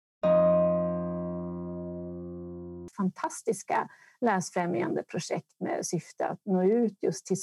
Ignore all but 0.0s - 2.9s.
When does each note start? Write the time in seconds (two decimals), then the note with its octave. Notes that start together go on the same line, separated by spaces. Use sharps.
0.23 F2 F3 D#4 D#5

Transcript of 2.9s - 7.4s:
fantastiska läsfrämjande projekt med syfte att nå ut just till